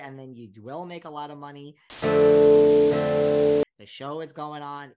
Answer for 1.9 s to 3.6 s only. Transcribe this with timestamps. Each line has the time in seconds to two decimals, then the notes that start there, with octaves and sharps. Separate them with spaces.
2.02 F2 D3 A3 C4
2.91 F2 D3 A3 C4